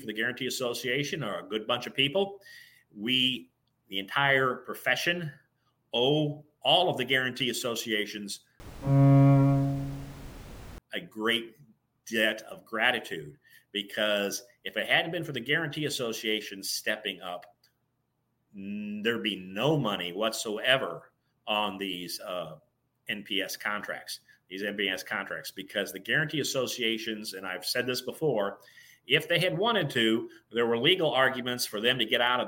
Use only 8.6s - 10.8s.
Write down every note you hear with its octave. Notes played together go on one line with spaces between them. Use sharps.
C#3